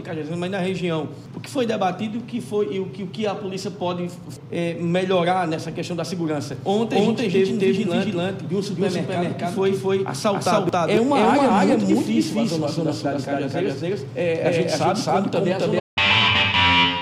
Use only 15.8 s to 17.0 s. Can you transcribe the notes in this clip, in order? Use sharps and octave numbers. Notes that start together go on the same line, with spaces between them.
G2
A2
G2
G2
F2